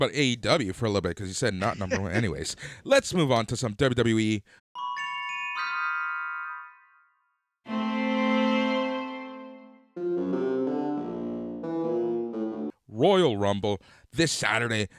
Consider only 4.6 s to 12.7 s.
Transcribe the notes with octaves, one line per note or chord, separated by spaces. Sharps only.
B5 C#6
A6 C#7 F7
D#7
C6 D#6 F6 G6 B6
A3 C4 C5
F3
F#2
C3
D3
A#1
E3
A#2
A2
D2